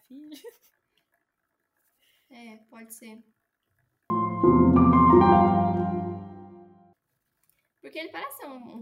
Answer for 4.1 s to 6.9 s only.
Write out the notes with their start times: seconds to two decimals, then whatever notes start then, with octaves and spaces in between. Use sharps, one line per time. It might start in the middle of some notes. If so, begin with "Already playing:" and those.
Already playing: A2 F3 C6
4.43 E2 C3 F3
4.76 D6
4.93 C6
5.10 G2 F3 A#5
5.21 G5
5.32 F5